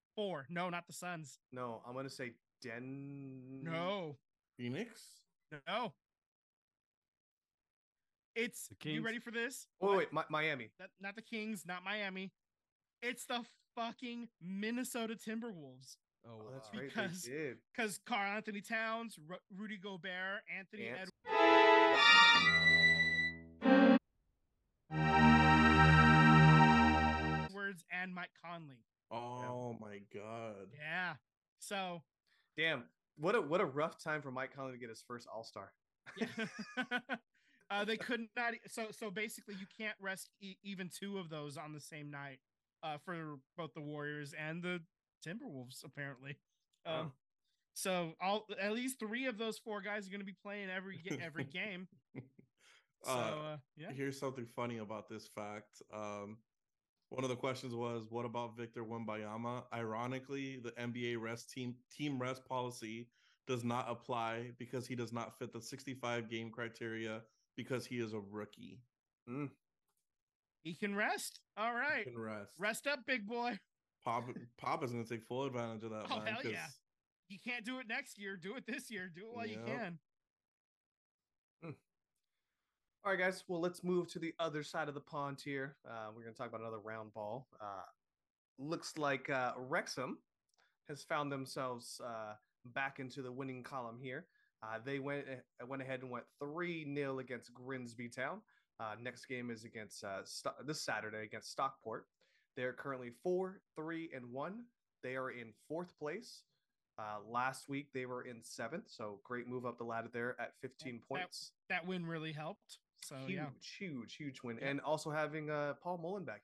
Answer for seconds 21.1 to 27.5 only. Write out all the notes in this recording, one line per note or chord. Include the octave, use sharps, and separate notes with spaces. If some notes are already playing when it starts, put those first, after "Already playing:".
E4 G#4 A4 B4
A#5 D6 D#6 F6 A6 A#6
E2 B6
G3 A#3 C4 C#4
D#2 G5 A#5 E6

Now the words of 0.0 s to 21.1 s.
Four. No, not the Suns. No, I'm gonna say Den. No. Phoenix? No. It's The you ready for this? Oh wait, Mi- Miami. Not, not the Kings, not Miami. It's the fucking Minnesota Timberwolves. Oh, that's wow. right. Because- Because Karl-Anthony Towns, Ru- Rudy Gobert, Anthony Ants.